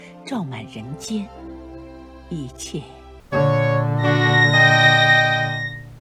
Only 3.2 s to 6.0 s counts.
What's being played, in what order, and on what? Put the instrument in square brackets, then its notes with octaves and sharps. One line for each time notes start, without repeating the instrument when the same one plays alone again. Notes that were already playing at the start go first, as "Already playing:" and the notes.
[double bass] A#2 D3 [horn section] C#5
[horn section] D4 F#4 [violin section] A#6
[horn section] D#5 G5